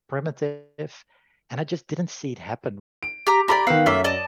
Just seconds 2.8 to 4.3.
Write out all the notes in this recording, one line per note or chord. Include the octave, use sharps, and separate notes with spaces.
D7
G4 A#5
G4 A#4 D5 A#5 B5 A#6
D#3 B3 F5 F#5 E6
F#2 A3 A#3 E5
D5 D#5 A5